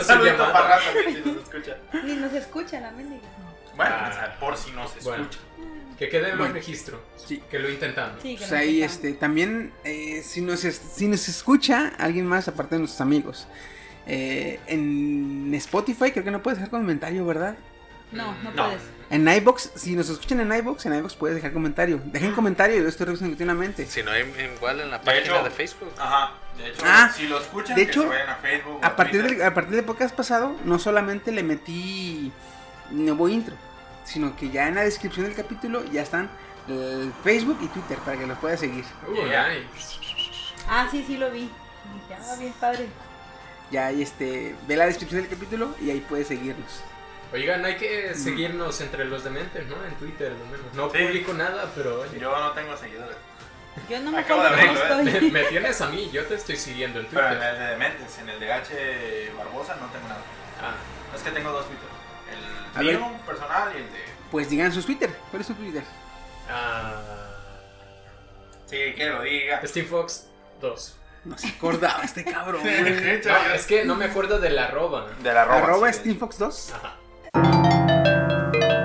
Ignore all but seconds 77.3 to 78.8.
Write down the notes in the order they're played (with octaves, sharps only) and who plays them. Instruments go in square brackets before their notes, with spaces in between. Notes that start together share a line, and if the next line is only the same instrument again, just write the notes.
[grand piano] F2 C#3 E3 [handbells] A#5
[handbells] G5
A5
F5
G5
E5
D5
D5
A#4
E5
D5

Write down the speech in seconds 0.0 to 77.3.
también si nos escucha. Ni nos escucha la mendiga. Bueno, Ah. sea, por si no se Bueno. escucha. Que quede en el Bueno. registro. Sí. Que lo intentamos. Sí, que Pues nos ahí, este, también, eh, si, nos, si nos escucha alguien más aparte de nuestros amigos, eh, en Spotify creo que no puedes dejar comentario, ¿verdad? No, no, No. puedes. En iBox, si nos escuchan en iBox, en iBox puedes dejar comentario. Dejen comentario y lo estoy revisando continuamente. Si no, igual en la De página hecho- de Facebook. Ajá. De hecho, Ah, si lo escuchan, de que hecho, se vayan a Facebook. o A partir, del, a partir del podcast pasado, no solamente le metí nuevo intro, sino que ya en la descripción del capítulo ya están el Facebook y Twitter para que los puedas seguir. Uh, Yeah. nice. Ah, sí, sí lo vi. Y dije, ah, bien padre. Ya ahí este, ve la descripción del capítulo y ahí puedes seguirnos. Oigan, hay que seguirnos entre los dementes, ¿no? En Twitter, al menos. No Sí. publico nada, pero oye. Yo no tengo seguidores. Yo no me Acabo acuerdo de cómo abrirlo, Me, estoy. me tienes a mí, yo te estoy siguiendo en Pero en Twitter. el de Dementes, en el de H. Barbosa no tengo nada. Ah, Es que tengo dos Twitter. A El ver. mío personal y el de. Pues digan sus Twitter. ¿Cuál es su Twitter? ah, Sí, que lo diga. Steve Fox 2. No se acordaba este cabrón. güey. No, es que no me acuerdo del arroba. De la arroba. Arroba sí. SteamFox2. Ajá.